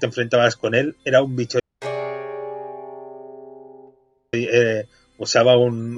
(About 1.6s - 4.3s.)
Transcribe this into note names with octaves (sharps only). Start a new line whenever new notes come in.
C3 G#4 C#5 D5